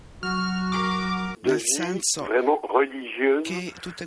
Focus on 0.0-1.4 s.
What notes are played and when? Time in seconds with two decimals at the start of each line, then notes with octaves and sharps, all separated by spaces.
0.23 F#3 F#4 F6
0.72 A#4 D6